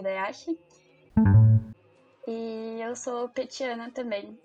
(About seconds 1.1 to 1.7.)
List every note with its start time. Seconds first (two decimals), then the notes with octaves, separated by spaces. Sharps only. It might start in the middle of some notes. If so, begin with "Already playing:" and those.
1.17 A3
1.25 G2
1.34 A2